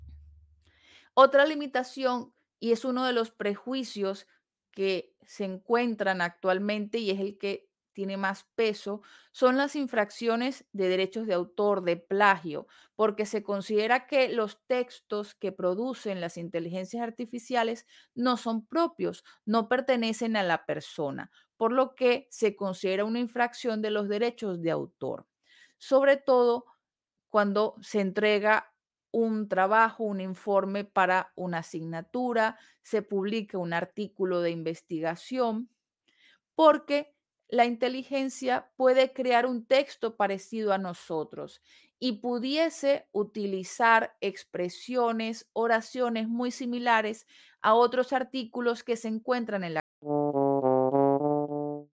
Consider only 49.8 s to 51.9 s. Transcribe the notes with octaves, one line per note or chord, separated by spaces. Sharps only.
D3
C#3
C3
C#3
D3
D3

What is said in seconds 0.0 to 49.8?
Otra limitación, y es uno de los prejuicios que se encuentran actualmente y es el que tiene más peso son las infracciones de derechos de autor, de plagio, porque se considera que los textos que producen las inteligencias artificiales no son propios, no pertenecen a la persona, por lo que se considera una infracción de los derechos de autor. Sobre todo cuando se entrega un trabajo, un informe para una asignatura, se publica un artículo de investigación, porque la inteligencia puede crear un texto parecido a nosotros y pudiese utilizar expresiones, oraciones muy similares a otros artículos que se encuentran en la